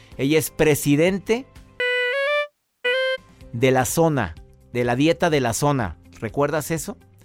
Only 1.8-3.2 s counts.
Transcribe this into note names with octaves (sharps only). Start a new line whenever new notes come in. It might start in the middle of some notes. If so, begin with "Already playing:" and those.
Already playing: B4
C#5
D5
B4
C5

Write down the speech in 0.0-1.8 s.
Ella es presidente